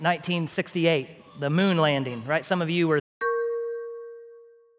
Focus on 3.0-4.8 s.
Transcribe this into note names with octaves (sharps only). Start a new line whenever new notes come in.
A#4 C#6 G6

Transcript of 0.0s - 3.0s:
1968, the moon landing, right? Some of you were